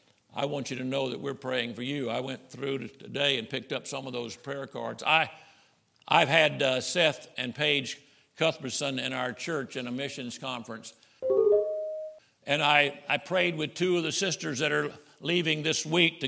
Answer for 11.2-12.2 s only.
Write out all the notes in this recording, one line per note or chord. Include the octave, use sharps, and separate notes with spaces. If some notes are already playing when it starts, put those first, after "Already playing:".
C5
G4
A4
G#4
D#5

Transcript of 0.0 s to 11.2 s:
I want you to know that we're praying for you. I went through today and picked up some of those prayer cards. I, I've had uh, Seth and Paige Cuthbertson in our church in a missions conference.